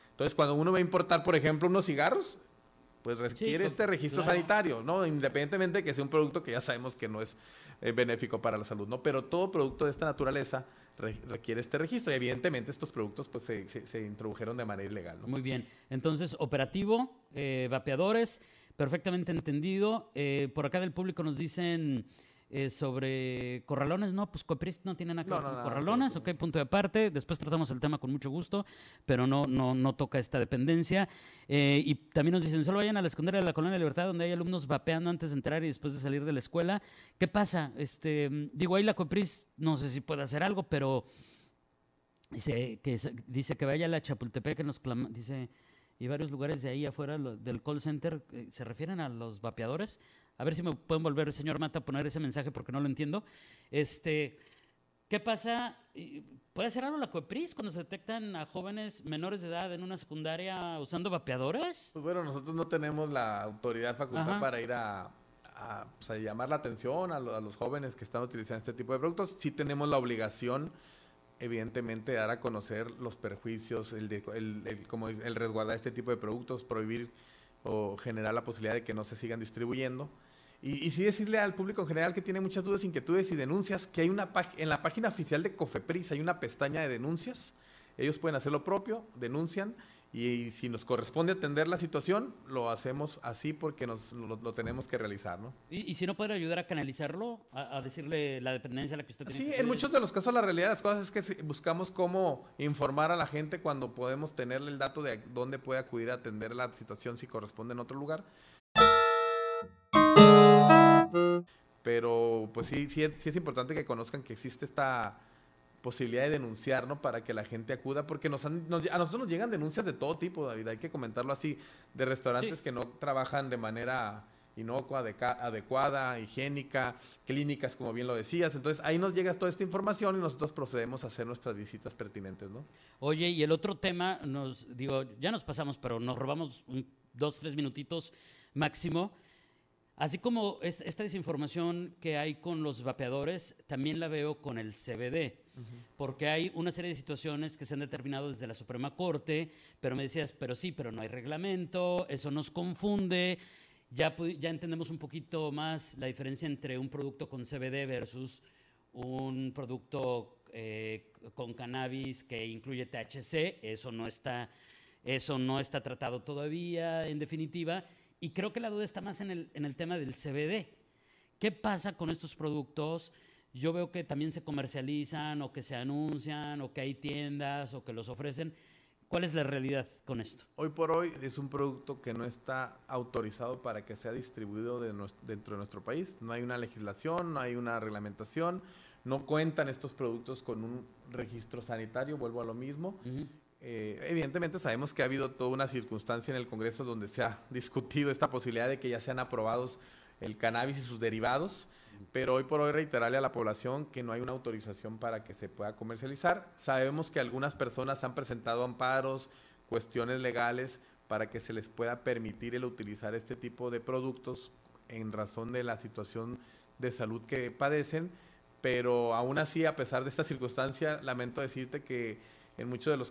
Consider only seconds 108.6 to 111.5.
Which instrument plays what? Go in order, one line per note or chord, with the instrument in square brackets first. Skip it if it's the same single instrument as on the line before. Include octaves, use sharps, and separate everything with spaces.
[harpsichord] A#4 E5 A5
D#4 C6 C#6
[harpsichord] D3 G#3 [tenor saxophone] G#4
[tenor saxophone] E4
F3